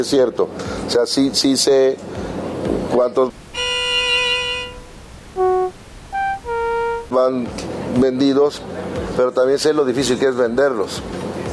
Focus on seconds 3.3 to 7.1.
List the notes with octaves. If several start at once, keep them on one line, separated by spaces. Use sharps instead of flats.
B4 F6
F#4
G5
A#4